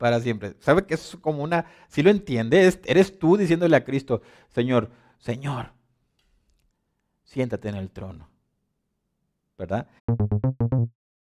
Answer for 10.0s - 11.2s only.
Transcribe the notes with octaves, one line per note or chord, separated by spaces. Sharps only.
A#2
G#2
G#2
C3
A#2
C3
A#2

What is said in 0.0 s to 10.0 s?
para siempre. ¿Sabe que es como una, si lo entiendes, eres tú diciéndole a Cristo, Señor, Señor, siéntate en el trono, ¿verdad?